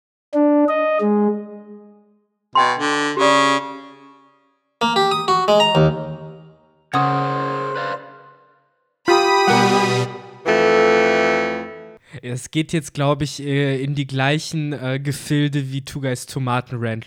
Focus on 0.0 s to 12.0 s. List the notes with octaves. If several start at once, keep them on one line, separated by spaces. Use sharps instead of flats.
D4
D#5
G#3
B2 D#5 G5 C6
D3
C#3 G4 D5
A#3
G4
D#6
F#4
G#3
A#5
D#2
C#3 G#4 A#4 C5 C#5 F#5 D#6
B4 D5 F5
F4 G4 A#5 B5 D#6
B2 G3 A#4 F#5
F2 E3 A3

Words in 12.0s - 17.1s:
Es geht jetzt, glaube ich, äh, in die gleichen äh, Gefilde wie Two Guys Tomatenrand.